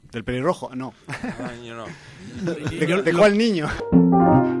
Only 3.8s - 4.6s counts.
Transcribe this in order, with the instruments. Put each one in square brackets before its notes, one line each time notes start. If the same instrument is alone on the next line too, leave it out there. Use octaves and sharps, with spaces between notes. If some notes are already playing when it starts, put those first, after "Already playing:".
Already playing: [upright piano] A#4
[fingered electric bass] F3 C4 [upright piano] A4
[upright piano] G4
F4
D#4
[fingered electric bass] C3 [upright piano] F4